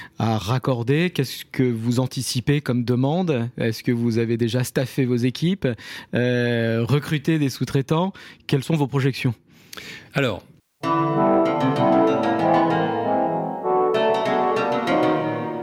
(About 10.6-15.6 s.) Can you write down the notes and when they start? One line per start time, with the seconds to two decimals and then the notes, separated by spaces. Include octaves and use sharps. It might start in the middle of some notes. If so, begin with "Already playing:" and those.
10.83 D3 E3
11.14 G3 B3 E4 A4
11.45 D3 F3
11.60 C3
11.76 B2 G3 B3 E4 A4
11.92 C#3
12.07 A2 G3
12.23 A#3
12.38 E3 G#3 B3 C4
12.54 B3
12.69 A2 A#3
13.01 E3 G#3 C4
13.32 F#3
13.62 B3 D4 F#4 A4
13.94 F#3 A3
14.14 A3
14.25 G#3 B3 D4 F#4 A4
14.56 A#2 G3
14.72 F#3
14.87 F3 F#3 B3 D#4 F#4
15.03 D#3
15.19 A#2